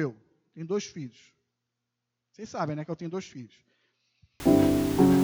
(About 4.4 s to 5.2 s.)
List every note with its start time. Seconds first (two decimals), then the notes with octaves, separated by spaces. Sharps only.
4.45 G2 D3 G3 C4 E4
4.99 C#3 F#3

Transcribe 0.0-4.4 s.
eu. Tem dois filhos. Vocês sabem, né, que eu tenho dois filhos.